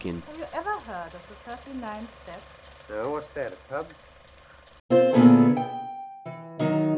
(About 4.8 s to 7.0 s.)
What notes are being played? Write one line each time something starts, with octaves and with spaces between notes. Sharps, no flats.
C4 F4 C5
A#2 D3 B3 E4 G#4 A4
G5
E3
D#3 F#3 D#4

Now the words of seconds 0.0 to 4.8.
in. Have you ever heard of the 39 steps? No, what's that, a pub?